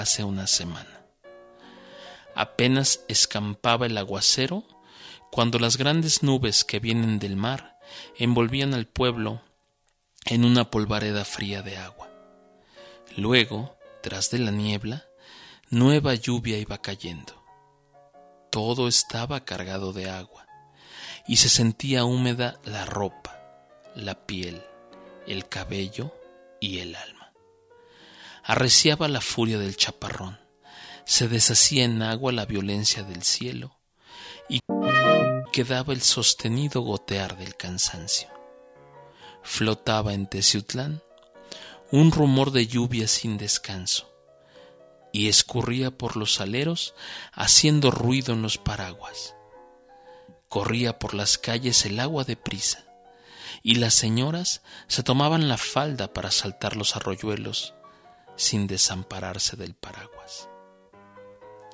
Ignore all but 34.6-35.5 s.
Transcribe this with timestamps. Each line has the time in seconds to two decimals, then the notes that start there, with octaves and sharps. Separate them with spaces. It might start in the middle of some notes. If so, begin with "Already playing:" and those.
34.69 G3 A#3 D4
34.86 C3 D#5
35.04 D#3 G3 A#3 F4
35.21 C3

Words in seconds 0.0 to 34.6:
hace una semana. Apenas escampaba el aguacero cuando las grandes nubes que vienen del mar envolvían al pueblo en una polvareda fría de agua. Luego, tras de la niebla, nueva lluvia iba cayendo todo estaba cargado de agua, y se sentía húmeda la ropa, la piel, el cabello y el alma. Arreciaba la furia del chaparrón, se deshacía en agua la violencia del cielo, y